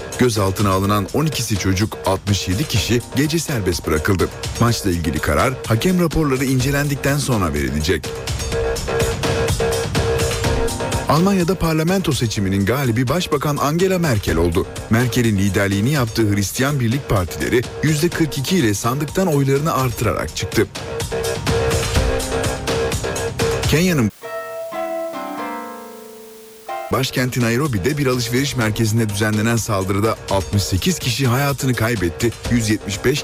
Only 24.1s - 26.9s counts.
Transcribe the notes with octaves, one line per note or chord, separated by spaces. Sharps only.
B2 A#4 E5
G#3 E4 E5 F#5
F#3 G3 C4 D4
G#3 A#3 A4 B4 C5
F4 D#5 E5 G5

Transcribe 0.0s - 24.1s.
Gözaltına alınan 12'si çocuk 67 kişi gece serbest bırakıldı. Maçla ilgili karar hakem raporları incelendikten sonra verilecek. Almanya'da parlamento seçiminin galibi Başbakan Angela Merkel oldu. Merkel'in liderliğini yaptığı Hristiyan Birlik Partileri %42 ile sandıktan oylarını artırarak çıktı. Kenya'nın